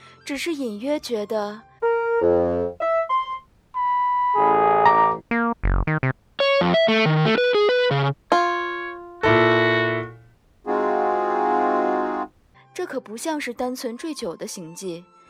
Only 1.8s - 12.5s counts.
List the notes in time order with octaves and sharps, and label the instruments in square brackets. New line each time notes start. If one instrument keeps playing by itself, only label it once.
[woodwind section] A#4
F2
E5
C6
[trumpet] B5
[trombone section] A1 [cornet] G#4
[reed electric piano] A#5 [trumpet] D6
[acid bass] A#3
F#1
D#3
C3
[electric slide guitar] C#5
F2
E5
A3
D#3
A3
B4
G#4
B4
C#3
[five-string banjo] F4 [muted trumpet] C#5
[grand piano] A#2 E4 A4 [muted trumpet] F#4
[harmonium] G#3 C4 D#4 F4 F#4 G#4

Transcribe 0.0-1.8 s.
只是隐约觉得